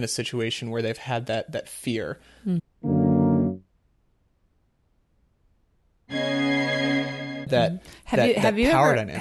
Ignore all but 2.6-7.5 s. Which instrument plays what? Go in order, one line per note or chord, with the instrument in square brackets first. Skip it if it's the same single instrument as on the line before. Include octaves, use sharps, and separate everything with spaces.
[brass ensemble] F#2 D3 D#3 A#3
[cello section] C#3 B3 C#4 [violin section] D#5 G#6 C7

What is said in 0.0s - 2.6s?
a situation where they've had that that fear, mm-hmm.